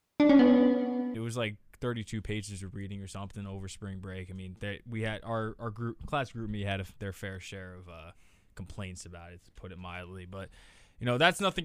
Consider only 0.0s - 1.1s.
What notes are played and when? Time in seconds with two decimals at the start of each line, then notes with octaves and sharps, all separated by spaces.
0.20 D4
0.29 C#4
0.39 B3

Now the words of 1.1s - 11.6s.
it was like 32 pages of reading or something over spring break. I mean, they, we had our our group class group me had a, their fair share of uh, complaints about it, to put it mildly. But you know, that's nothing